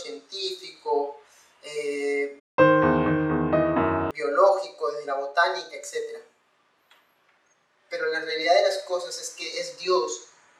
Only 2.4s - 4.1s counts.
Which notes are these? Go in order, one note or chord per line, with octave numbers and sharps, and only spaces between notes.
D#3 C5
E2
D#3
E2
E3 D#5
F#2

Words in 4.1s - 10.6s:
biológico, desde la botánica, etc. Pero la realidad de las cosas es que es Dios